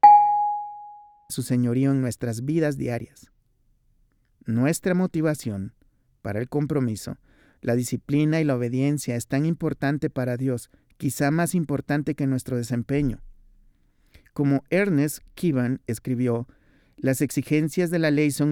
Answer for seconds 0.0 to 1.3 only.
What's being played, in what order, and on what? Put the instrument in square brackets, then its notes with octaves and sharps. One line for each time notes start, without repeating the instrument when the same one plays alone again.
[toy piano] G#5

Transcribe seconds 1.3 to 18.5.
su señorío en nuestras vidas diarias. Nuestra motivación para el compromiso, la disciplina y la obediencia es tan importante para Dios, quizá más importante que nuestro desempeño. Como Ernest Kivan escribió, las exigencias de la ley son